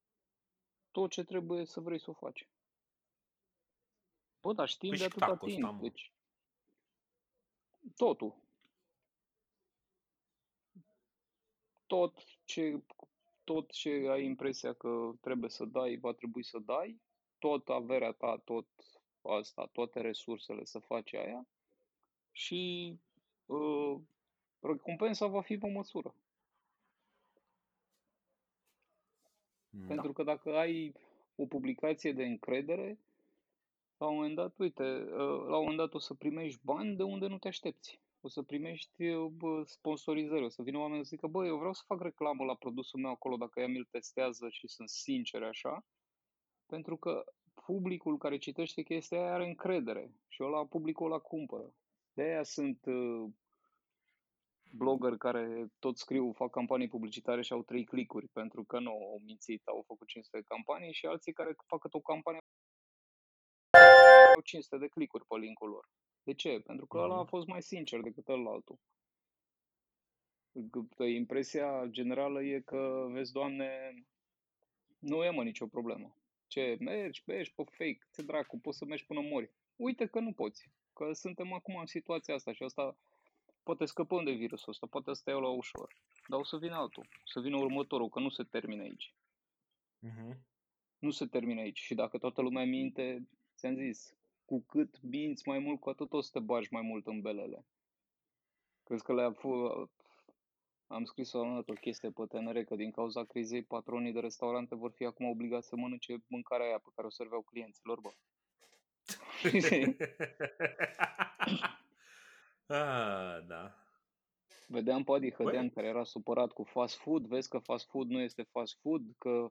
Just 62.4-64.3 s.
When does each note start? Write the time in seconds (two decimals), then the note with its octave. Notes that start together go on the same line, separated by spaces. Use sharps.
63.74 C5 F5 G5 A6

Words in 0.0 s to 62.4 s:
Tot ce trebuie să vrei să o faci. Bă, dar știm Păi de și atâta cât a timp, costat, mă? deci totul. Tot ce, tot ce ai impresia că trebuie să dai, va trebui să dai, tot averea ta, tot asta, toate resursele să faci aia și uh, recompensa va fi pe măsură. Da. Pentru că dacă ai o publicație de încredere, la un moment dat, uite, uh, la un moment dat o să primești bani de unde nu te aștepți. O să primești uh, bă, sponsorizări, o să vină oameni să zică, bă, eu vreau să fac reclamă la produsul meu acolo dacă ea mi-l testează și sunt sinceri așa, pentru că publicul care citește chestia aia are încredere și ăla publicul ăla cumpără. De aia sunt uh, blogger care tot scriu, fac campanii publicitare și au trei clicuri pentru că nu au mințit, au făcut 500 de campanii și alții care fac o campanie